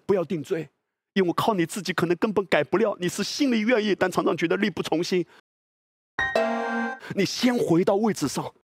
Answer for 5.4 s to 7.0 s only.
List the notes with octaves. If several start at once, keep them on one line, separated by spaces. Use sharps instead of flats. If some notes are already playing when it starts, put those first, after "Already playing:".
G5 C6 A#6
A#3 C#4 C5 E5 G5